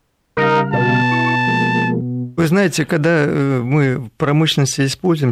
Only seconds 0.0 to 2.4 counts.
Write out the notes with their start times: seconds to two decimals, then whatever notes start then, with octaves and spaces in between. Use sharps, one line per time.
0.37 C#3 G3 D#4 A#4 F5
0.73 B2 A5
1.11 E4 C#6
1.47 F3 G#3 A#3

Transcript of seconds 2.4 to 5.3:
вы знаете, когда э, мы в промышленности используем